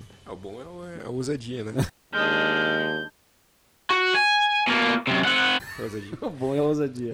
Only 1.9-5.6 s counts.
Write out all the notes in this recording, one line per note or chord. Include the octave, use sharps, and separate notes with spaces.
D#2 G#3 D4 F6 G6
F#4
G#5
B2 A#3
F#2 C3
C4 F#5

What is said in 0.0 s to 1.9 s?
Ah, O bom é é a ousadia, né?